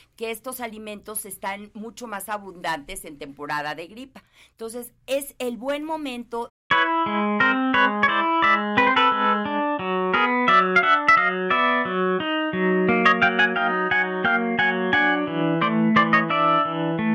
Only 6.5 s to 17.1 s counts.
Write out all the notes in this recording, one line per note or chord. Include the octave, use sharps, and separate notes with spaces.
E4 B4 C#5
G#3
C4 A#4 C5
G#3 B4 C#5
C#5
E4 C5 D5
G#3 D5 E5
C4 B4
C5
A4 B4
G#3
D4
F#3
B3 G#4 A#4
F#3 D5 E5
F5
D4 E5 F#5
E5
F#3 D#5 F5
B3 D5 E5
F#3
D#4
F#3
A#3
C#5 D#5
F#3 F5 G5
F#5 G#5
D#4 F5 G5
F#3 F#5 G#5
A#3 F5 G5
F#3 F#5 G#5
D4 F#5 G#5
E3
A3 C5 D5
E3 C5 D5
C#5 D#5
D4 D5 E5
E3
A3